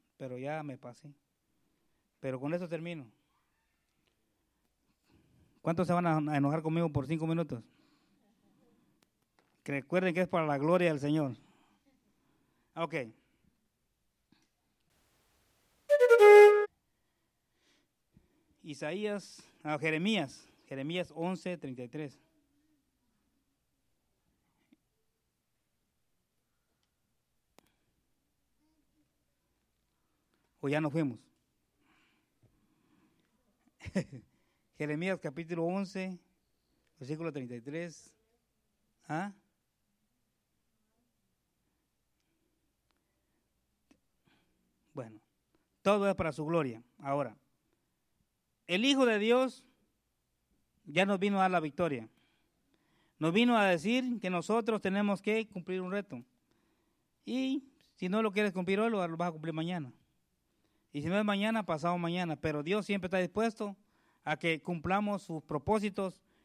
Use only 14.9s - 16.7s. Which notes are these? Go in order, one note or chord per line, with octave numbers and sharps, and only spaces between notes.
D5
B4
A#4
G#4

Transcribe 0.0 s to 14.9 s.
pero ya me pasé. Pero con eso termino. ¿Cuántos se van a enojar conmigo por cinco minutos? Que recuerden que es para la gloria del Señor. Ok.